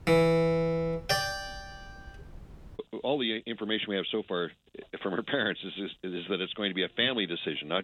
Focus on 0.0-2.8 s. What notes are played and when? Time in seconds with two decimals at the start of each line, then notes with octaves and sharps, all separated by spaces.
0.07 E3
1.10 D5 G5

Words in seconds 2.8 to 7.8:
all the information we have so far from her parents is, is, is that it's going to be a family decision, not